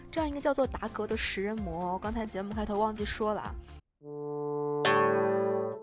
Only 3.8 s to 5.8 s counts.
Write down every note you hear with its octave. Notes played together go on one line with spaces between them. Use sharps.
D3
A2 G3